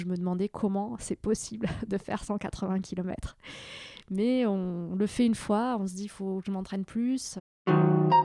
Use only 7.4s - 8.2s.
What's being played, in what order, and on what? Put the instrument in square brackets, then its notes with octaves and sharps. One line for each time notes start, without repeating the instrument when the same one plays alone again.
[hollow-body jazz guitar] D#3 F#3 [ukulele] F4 F#4 C5
[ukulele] C5 A#5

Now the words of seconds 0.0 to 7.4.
je me demandais comment c'est possible de faire 180 km. Mais on le fait une fois, on se dit il faut que je m'entraîne plus,